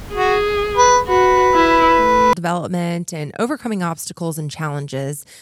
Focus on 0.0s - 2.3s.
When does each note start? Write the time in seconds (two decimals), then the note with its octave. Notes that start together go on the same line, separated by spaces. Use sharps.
0.15 F#4 G#4
0.77 B4
1.07 F#4 B4
1.54 E4
2.01 A3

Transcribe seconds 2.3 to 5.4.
development and overcoming obstacles and challenges.